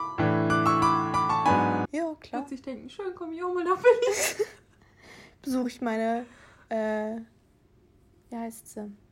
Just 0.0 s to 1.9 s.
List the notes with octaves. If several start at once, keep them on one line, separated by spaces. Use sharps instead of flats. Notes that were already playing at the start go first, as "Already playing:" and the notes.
Already playing: B5 D6
A2 E3 A3 D4
D6 F#6
C#6 E6
B5 D6
B5 D6
A5 C#6
G#2 F#3 B3 D4 G#5 B5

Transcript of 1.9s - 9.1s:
Ja, klar. Wird sich denken, schön, komm ich auch mal nach Berlin. Besuche ich meine, äh, wie heißt sie?